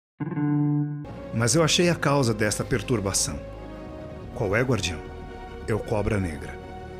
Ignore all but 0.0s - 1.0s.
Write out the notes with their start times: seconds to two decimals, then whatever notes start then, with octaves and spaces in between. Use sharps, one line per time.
0.21 D3
0.26 E3
0.31 F3
0.36 D3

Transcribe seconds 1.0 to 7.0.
mas eu achei a causa desta perturbação. Qual é, guardião? É o cobra negra.